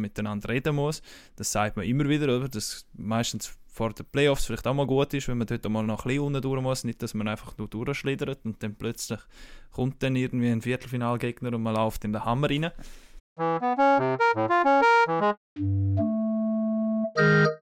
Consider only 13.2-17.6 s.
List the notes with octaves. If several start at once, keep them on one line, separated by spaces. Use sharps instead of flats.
E3
B3
C#4
C3
A#4
A2
F4
C#4
A#4
E3
G#3
G2
A3
D#3 G#3 G#4 F6 G6 A#6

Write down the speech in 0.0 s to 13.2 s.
miteinander reden muss. Das sagt man immer wieder, oder? Dass meistens vor den Playoffs vielleicht auch mal gut ist, wenn man dort mal noch ein bisschen unten durch muss. Nicht, dass man einfach nur durchschlittert und dann plötzlich kommt dann irgendwie ein Viertelfinalgegner und man läuft in den Hammer rein.